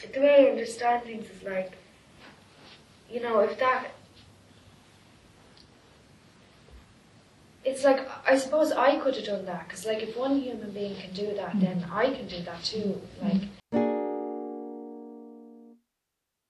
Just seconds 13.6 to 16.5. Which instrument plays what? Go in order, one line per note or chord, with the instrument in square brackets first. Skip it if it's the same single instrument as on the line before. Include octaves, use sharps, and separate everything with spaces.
[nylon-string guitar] A#3 D4 F#4 G#4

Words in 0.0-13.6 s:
the way I understand things is like you know if that it's like I suppose I could have done that because like if one human being can do that, then mm. I can do that too. Mm. Like